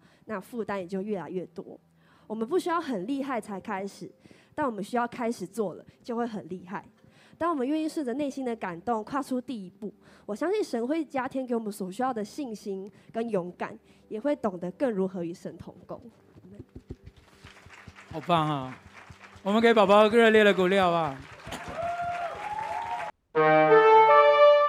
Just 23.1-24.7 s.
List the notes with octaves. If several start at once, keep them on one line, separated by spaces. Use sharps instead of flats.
D#3
A4
D5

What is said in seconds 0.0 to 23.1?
那负担也就越来越多。我们不需要很厉害才开始。但我们需要开始做了，就会很厉害。当我们愿意顺着内心的感动，跨出第一步，我相信神会加添给我们所需要的信心跟勇敢，也会懂得更如何与神同工。好棒啊！我们给宝宝热烈的鼓励好不好？